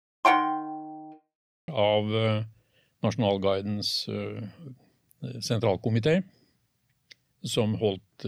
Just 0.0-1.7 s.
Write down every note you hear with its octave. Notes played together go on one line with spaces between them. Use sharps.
D#3 F#5 G5 C6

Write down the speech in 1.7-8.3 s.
av Nasjonalguidens sentralkomité, som holdt